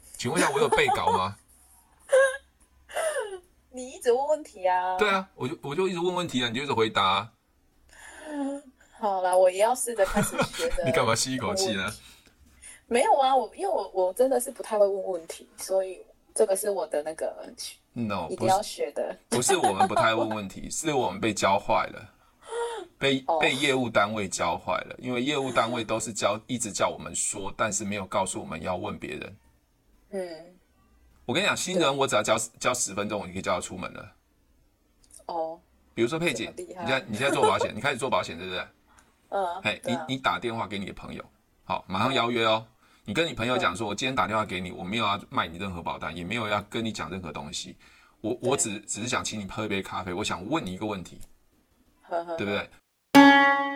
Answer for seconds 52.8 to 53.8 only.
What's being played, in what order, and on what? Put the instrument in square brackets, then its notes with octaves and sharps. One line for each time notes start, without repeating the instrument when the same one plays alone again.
[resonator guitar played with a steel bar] C#4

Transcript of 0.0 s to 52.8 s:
请问一下，我有背稿吗？你一直问问题啊？对啊，我就我就一直问问题啊，你就一直回答啊。好啦，我也要试着开始学的。你干嘛吸一口气呢？没有啊，我因为我我真的是不太会问问题，所以这个是我的那个 no 一定要学的。不是我们不太问问题， 是我们被教坏了，被被业务单位教坏了。因为业务单位都是教一直叫我们说，但是没有告诉我们要问别人。嗯，我跟你讲，新人我只要教教十分钟，我就可以教他出门了。哦，比如说佩姐，你现在你现在做保险，你开始做保险对不对？嗯，嘿，你你打电话给你的朋友，好，马上邀约哦。你跟你朋友讲说，我今天打电话给你，我没有要卖你任何保单，也没有要跟你讲任何东西，我我只只是想请你喝一杯咖啡，我想问你一个问题，呵呵，对不对？